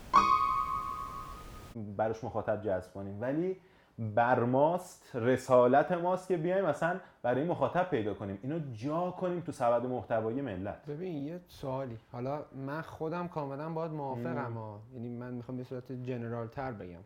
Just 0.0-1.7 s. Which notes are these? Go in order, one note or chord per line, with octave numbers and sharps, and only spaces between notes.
C6 C#6 D#6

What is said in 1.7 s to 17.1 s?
براش مخاطب جذب کنیم. ولی بر ماست رسالت ماست که بیایم مثلا برای مخاطب پیدا کنیم. اینو جا کنیم تو سبد محتوایی ملت. ببین یه سوالی. حالا من خودم کاملا باید موافقم. ها یعنی من می‌خوام به صورت جنرال تر بگم.